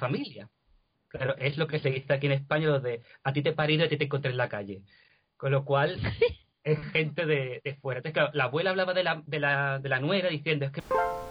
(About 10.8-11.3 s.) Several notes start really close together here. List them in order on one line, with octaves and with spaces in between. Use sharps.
C5 A4 F5